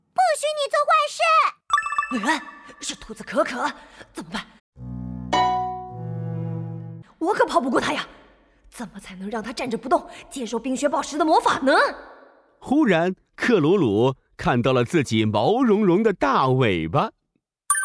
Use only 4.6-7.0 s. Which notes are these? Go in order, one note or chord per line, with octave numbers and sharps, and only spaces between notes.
B1
F#4 B5
A#2 E3